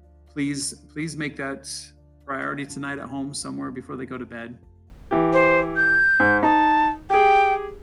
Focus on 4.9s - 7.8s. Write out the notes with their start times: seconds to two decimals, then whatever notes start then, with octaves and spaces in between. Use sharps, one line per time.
5.11 E3 G4
5.33 C5
5.76 G6
6.20 G#2
6.43 D#4 A5
7.10 G4 G#4 G5